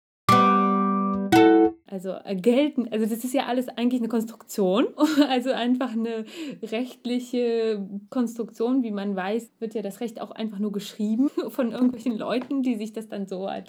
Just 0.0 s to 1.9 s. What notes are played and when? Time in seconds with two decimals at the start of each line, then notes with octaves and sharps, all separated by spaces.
0.29 G3 B3 D6
1.32 E4 F#4 A4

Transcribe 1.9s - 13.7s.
also äh, gelten. Also das ist ja alles eigentlich eine Konstruktion, also einfach eine rechtliche Konstruktion, wie man weiß, wird ja das Recht auch einfach nur geschrieben von irgendwelchen Leuten, die sich das dann so halt